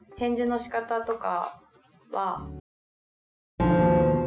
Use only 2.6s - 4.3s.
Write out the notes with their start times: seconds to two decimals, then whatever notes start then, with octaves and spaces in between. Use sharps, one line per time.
3.60 B1 G#2 D3 F3
3.76 D#2 B2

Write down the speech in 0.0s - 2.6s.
返事の仕方とかは